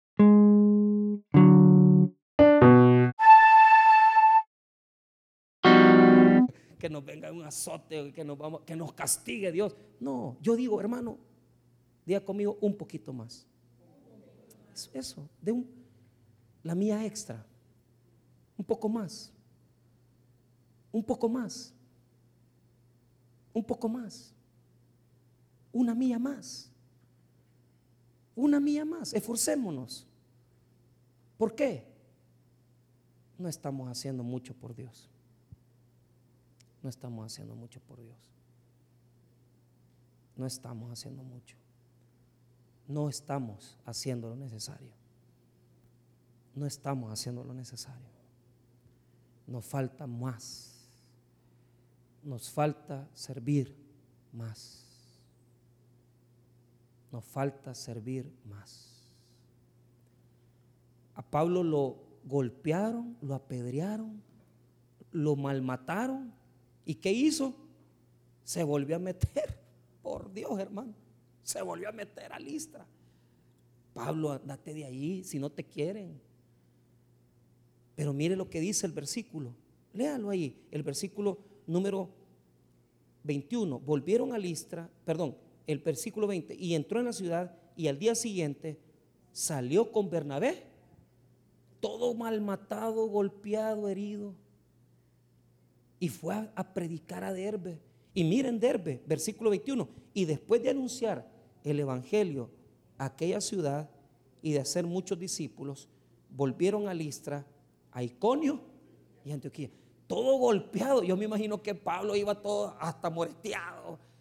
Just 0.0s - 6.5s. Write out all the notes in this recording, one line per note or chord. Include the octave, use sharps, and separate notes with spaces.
G#3
D3 F#3
D4
B2
A5
F3 G3 B3 D#4 F#4